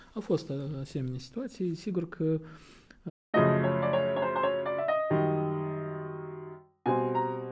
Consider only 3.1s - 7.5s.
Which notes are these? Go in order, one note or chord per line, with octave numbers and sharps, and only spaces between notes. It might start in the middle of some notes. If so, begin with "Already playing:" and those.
F#2 C#3 F3 A3 D#5
C#5
D5
C#5
C#5
C5
C5
C#5
D5
E5
D#5
F#2 D#3 G3
B2 G3 C4 G#5
A#5